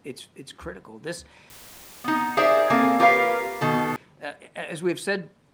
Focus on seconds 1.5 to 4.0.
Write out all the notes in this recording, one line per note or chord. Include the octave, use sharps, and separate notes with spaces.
B3 D#4
G#4 A#4 C5 D5 E5
A#3 C4 A4 A#4 G#5
F4 G4 A#4 B4 C#5 F5
B2 D#3 A4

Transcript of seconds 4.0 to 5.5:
uh, as we have said